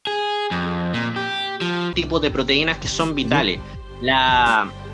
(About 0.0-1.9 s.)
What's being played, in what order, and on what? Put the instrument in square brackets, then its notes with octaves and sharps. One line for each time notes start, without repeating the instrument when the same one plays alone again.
[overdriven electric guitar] G#4
F2
A#2
G4
F3